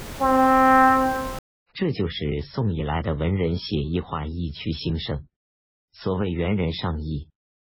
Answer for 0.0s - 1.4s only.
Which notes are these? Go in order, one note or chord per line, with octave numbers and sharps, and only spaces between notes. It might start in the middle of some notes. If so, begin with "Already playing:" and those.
C4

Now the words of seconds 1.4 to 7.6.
这就是宋以来的文人写意画意趣兴盛。所谓元人上意。